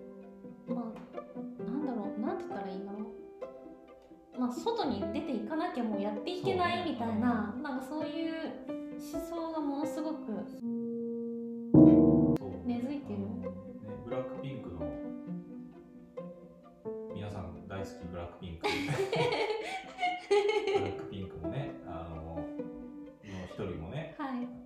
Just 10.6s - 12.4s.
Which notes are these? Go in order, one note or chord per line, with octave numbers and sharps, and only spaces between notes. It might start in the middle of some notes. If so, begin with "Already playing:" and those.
Already playing: A#3
D#2 D#3 F#3 B3 E4